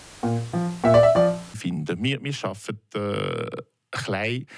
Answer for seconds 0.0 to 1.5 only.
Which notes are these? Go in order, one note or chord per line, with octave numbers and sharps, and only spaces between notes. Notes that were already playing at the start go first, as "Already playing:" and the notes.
A#2
F3
A#2 E5
D5
E5
F3 D5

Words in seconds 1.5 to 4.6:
finden. Wir, wir arbeiten äh, klein,